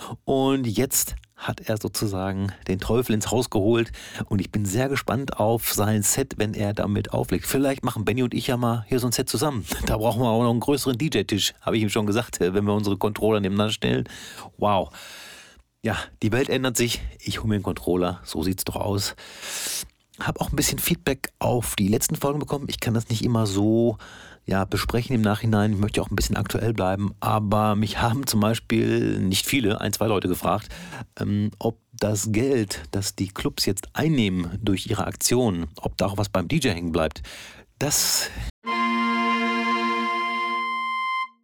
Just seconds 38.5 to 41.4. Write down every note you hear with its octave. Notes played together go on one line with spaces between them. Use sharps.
A#3 F4 C6